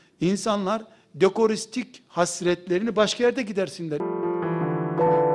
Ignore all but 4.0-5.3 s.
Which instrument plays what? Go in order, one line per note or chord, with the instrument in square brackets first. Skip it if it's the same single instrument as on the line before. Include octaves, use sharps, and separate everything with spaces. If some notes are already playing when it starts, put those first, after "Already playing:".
Already playing: [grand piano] F3 G3 A3
F3
E3
D3
[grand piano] E3 [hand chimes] F4 B4 D5 A5
[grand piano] D3
E3